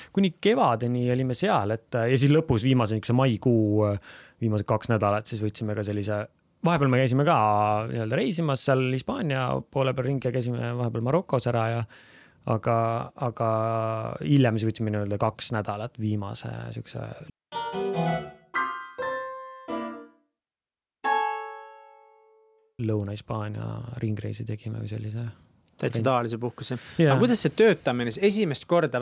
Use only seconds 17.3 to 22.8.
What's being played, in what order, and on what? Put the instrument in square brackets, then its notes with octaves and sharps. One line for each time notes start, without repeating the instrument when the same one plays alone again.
[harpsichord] D4 A#4
G3 B3
E3 F3 B3
D2 E5 F#5
[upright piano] C6 D6 D#6 F6 G6 B6
C5 A6
A#3 D4 E4
[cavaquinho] A4 C#5 G#5